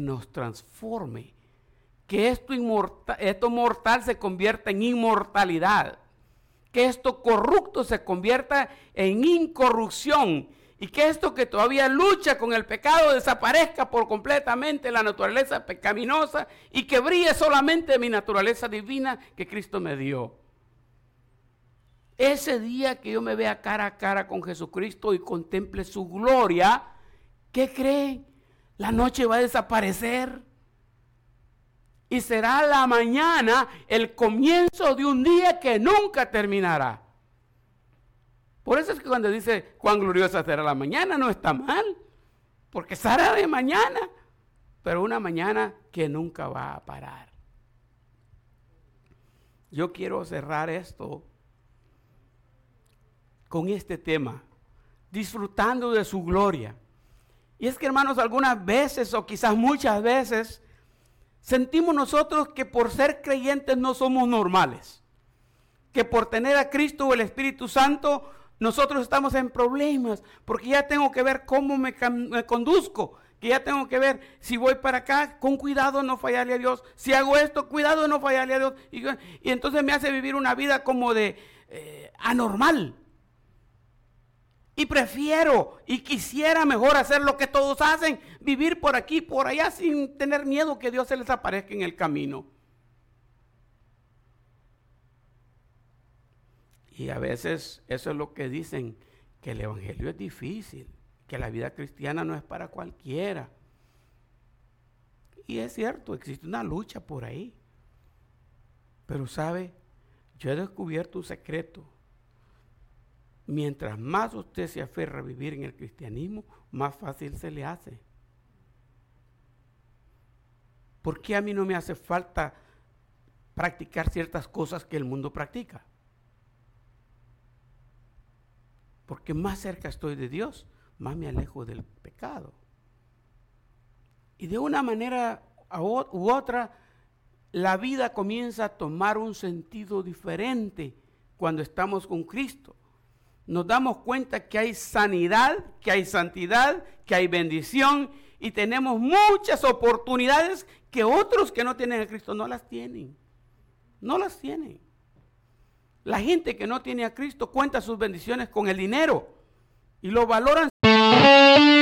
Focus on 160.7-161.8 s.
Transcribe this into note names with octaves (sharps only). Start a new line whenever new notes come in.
A3
B3
C#4
D4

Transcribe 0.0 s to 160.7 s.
nos transforme, que esto, esto mortal se convierta en inmortalidad, que esto corrupto se convierta en incorrupción y que esto que todavía lucha con el pecado desaparezca por completamente la naturaleza pecaminosa y que brille solamente mi naturaleza divina que Cristo me dio. Ese día que yo me vea cara a cara con Jesucristo y contemple su gloria, ¿qué creen? La noche va a desaparecer. y será la mañana el comienzo de un día que nunca terminará. Por eso es que cuando dice cuán gloriosa será la mañana, no está mal, porque será de mañana, pero una mañana que nunca va a parar. Yo quiero cerrar esto con este tema, disfrutando de su gloria. Y es que hermanos, algunas veces o quizás muchas veces sentimos nosotros que por ser creyentes no somos normales. Que por tener a Cristo o el Espíritu Santo nosotros estamos en problemas. Porque ya tengo que ver cómo me, conduzco. Que ya tengo que ver si voy para acá, con cuidado no fallarle a Dios. Si hago esto, cuidado no fallarle a Dios. Y, entonces me hace vivir una vida como de eh, anormal. Y prefiero y quisiera mejor hacer lo que todos hacen, vivir por aquí, por allá, sin tener miedo que Dios se les aparezca en el camino. Y a veces eso es lo que dicen, que el Evangelio es difícil, que la vida cristiana no es para cualquiera. Y es cierto, existe una lucha por ahí. Pero sabe, yo he descubierto un secreto mientras más usted se aferra a vivir en el cristianismo, más fácil se le hace. ¿Por qué a mí no me hace falta practicar ciertas cosas que el mundo practica? Porque más cerca estoy de Dios, más me alejo del pecado. Y de una manera u otra, la vida comienza a tomar un sentido diferente cuando estamos con Cristo nos damos cuenta que hay sanidad, que hay santidad, que hay bendición y tenemos muchas oportunidades que otros que no tienen a Cristo no las tienen. No las tienen. La gente que no tiene a Cristo cuenta sus bendiciones con el dinero y lo valoran